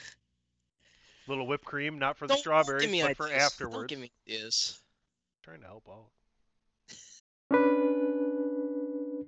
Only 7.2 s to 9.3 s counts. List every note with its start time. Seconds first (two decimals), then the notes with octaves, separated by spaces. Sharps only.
7.51 C#4 D4 B4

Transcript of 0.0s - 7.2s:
Little whipped cream, not for the Don't strawberries, give me but for ideas. afterwards. Don't give me ideas. Trying to help out.